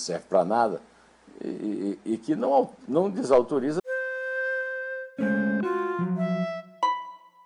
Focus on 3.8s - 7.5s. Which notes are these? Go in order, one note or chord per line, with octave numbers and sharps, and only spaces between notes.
C5
G#3 A3 C#4 C5
F4 F#4
F3 F#3
E5
B5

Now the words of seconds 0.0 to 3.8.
serve para nada, e, e, e, que não, não desautoriza